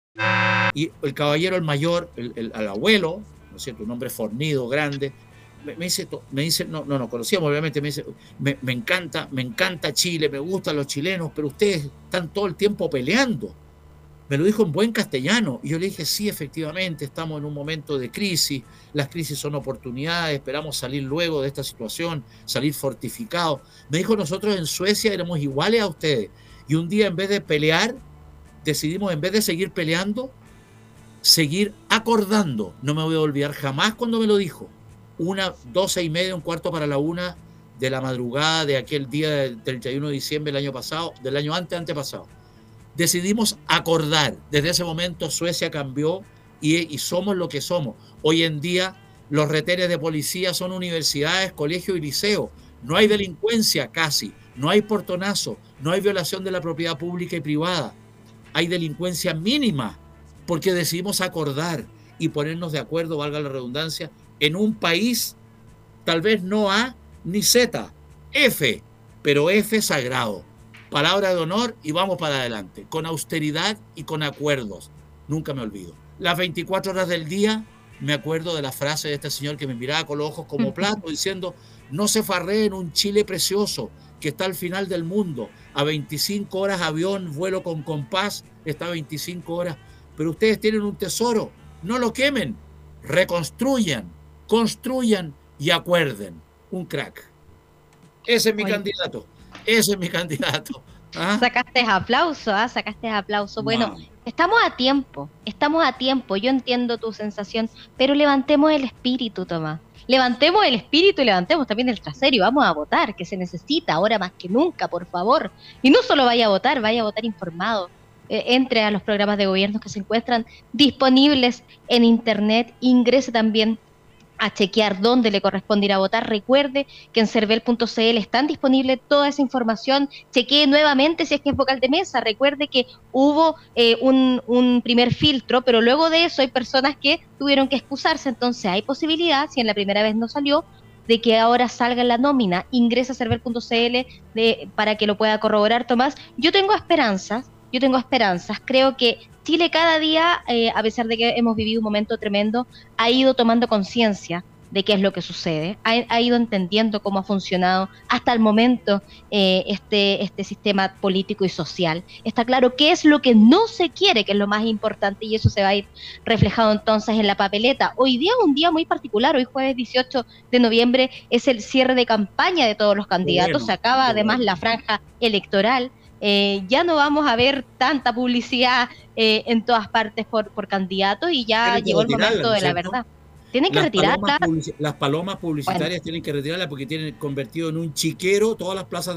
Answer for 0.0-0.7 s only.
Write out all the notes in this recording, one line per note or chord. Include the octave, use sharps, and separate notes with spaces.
A2 F#3 C5